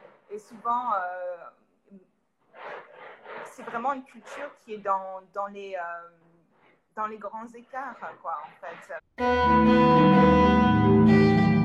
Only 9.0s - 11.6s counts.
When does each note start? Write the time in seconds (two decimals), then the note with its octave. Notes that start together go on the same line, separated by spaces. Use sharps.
9.19 D#2 B3
9.42 D#3 A3 E4
9.66 D#3 B3
9.89 G3 D#4
10.13 D#2 B3
10.37 D#3 A3 D#4 G4
10.60 A2
10.84 E3 A3 D#4 G4
11.08 D#3 G4
11.31 F#3 A3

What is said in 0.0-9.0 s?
Et souvent euh, c'est vraiment une culture qui est dans, dans les euh, dans les grands écarts quoi en fait.